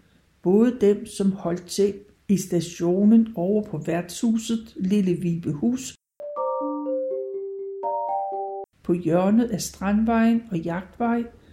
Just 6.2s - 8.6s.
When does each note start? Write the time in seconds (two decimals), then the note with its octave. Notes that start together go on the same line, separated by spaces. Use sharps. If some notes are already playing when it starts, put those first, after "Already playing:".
Already playing: D5
6.36 C5 A#5 D6
6.61 D4
6.86 C5
7.11 G4
7.34 G4
7.59 G4
7.83 D5 F5 A#5
8.07 D5 G5
8.32 G4 G5
8.48 G5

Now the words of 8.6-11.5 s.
på hjørnet af Strandvejen og Jagtvej,